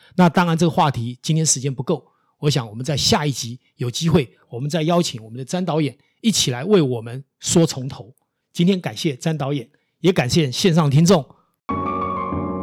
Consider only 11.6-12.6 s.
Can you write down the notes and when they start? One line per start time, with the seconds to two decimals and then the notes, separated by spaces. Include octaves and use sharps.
11.69 F#2 D3 F#3 A#3 C#6
11.86 D6
12.01 C#6
12.17 C6
12.32 F#2 D3 F#3 A#3